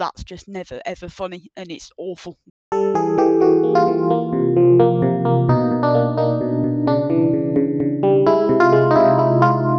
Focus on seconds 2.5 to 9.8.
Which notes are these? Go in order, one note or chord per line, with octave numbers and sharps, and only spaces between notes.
G3 A4
E3 G#4
E3 G4
E3 F#4
A#3
F4
E3
A#3
C3
F3
A#3
C3
A#3
B2 D#4
B2
D4
A#3
A#3 D#4
B2
B2
C#3 D4
E3
C#3
C#3
C#3
G3
G#3 E4
C3
F4
G#3
D#4
C3 E4
G#3 E4
G#3 F4